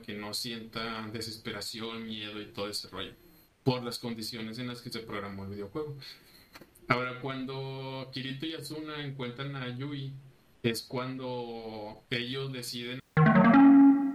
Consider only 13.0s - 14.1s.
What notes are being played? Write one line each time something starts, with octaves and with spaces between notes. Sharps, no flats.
D#3
A3
F#3
A#3
C#4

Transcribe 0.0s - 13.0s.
que no sienta desesperación, miedo y todo ese rollo por las condiciones en las que se programó el videojuego. Ahora, cuando Kirito y Asuna encuentran a Yui es cuando ellos deciden